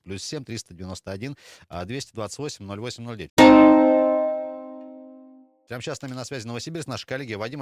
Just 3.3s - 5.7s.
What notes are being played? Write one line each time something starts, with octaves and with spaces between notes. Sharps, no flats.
C4 D#4 A5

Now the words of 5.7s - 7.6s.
Прямо сейчас с нами на связи Новосибирск, наши коллеги Вадим